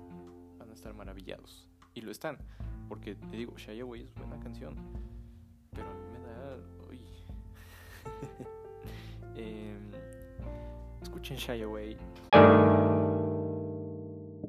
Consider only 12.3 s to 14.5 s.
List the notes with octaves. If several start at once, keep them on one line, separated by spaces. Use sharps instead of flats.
G2 D#3 A3 D5 G#5